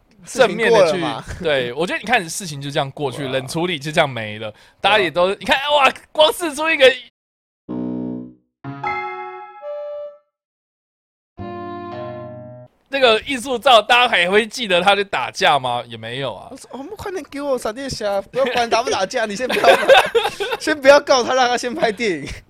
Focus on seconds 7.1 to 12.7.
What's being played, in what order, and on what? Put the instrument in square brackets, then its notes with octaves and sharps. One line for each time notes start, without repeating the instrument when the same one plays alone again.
[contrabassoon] B1
[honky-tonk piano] C#3
[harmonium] F#4 [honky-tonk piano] G#5 E6 C7
[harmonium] D5
[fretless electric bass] G2 A#2 D4 [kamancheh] F4
[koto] B2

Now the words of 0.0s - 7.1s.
正面的去？对我觉得你看事情就这样过去，冷处理就这样没了，大家也都你看哇，光试出一个